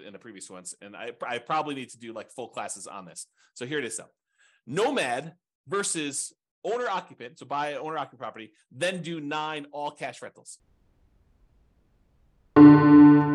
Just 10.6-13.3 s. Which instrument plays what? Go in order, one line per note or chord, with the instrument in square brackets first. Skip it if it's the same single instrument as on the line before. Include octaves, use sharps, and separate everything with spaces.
[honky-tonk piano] D3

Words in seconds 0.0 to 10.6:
in the previous ones. And I, I probably need to do like full classes on this. So here it is though. Nomad versus owner occupant, so buy an owner occupant property, then do nine all cash rentals.